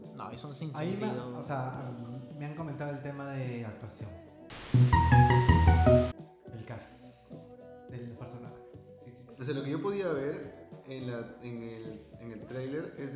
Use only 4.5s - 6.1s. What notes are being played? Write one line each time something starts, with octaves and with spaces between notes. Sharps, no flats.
B2
E2 A#5
B2 G#5
B2 A#5
E2 A#5
E2 F#5
B2 D#5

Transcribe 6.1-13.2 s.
El cast de los personajes. Sí, sí, sí. O sea, lo que yo podía ver en, la, en, el, en el tráiler es